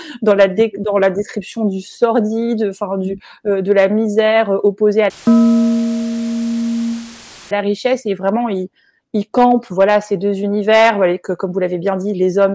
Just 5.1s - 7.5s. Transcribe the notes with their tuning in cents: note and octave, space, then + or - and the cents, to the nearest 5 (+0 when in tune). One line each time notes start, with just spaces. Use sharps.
A#3 -10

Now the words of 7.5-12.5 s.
la richesse, et vraiment il il campe voilà ces deux univers, voilà, que comme vous l'avez bien dit, les hommes